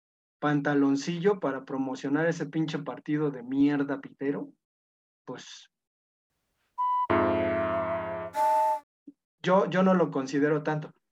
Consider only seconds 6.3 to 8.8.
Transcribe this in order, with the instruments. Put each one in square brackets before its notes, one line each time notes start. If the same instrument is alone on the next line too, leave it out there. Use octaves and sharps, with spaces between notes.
[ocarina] B5
[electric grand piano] F2 G#2 F3 [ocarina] E5
[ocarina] D#5 [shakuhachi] A5